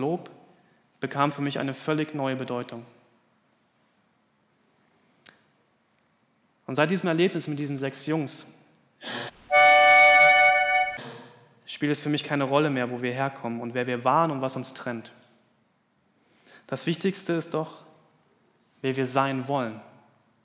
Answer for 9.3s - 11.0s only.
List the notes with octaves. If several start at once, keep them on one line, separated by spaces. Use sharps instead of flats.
D5 F#5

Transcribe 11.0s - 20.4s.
spielt es für mich keine Rolle mehr, wo wir herkommen und wer wir waren und was uns trennt. Das Wichtigste ist doch, wer wir sein wollen